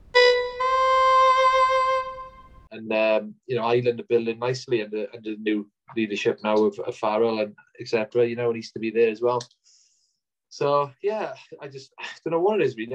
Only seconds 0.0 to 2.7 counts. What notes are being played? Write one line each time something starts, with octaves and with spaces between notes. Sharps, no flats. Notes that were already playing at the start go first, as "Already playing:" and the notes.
B4
C5